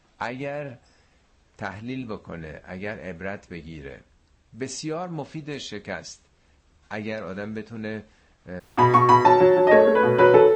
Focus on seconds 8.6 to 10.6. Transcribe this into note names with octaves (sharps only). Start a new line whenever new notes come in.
B2 B5
B2 C#6
B2 B5
F#3 A5
F#3
F#3
D#5
A3 C#5
A3
B4
B2
F#3 B4
F#3 A4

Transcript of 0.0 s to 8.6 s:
اگر تحلیل بکنه اگر عبرت بگیره بسیار مفید شکست. اگر آدم بتونه